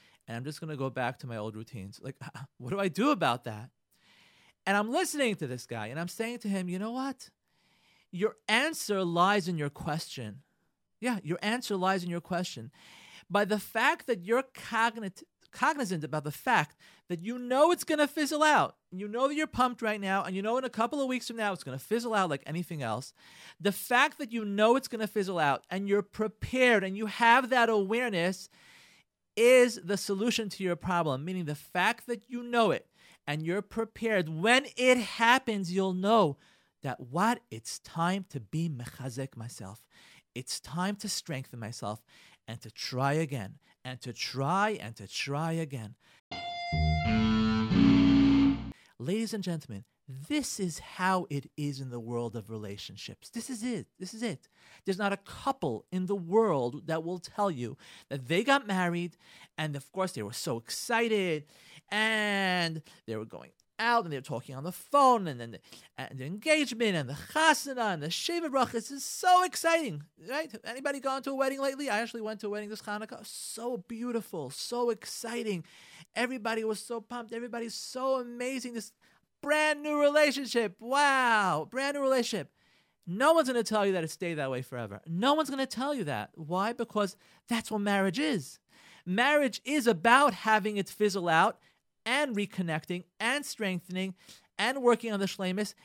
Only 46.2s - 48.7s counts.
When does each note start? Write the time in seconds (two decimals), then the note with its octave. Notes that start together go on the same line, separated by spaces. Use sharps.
46.32 F5
46.73 D#2
47.05 F#1 A2
47.70 B1 F3 F#3 A3 C#4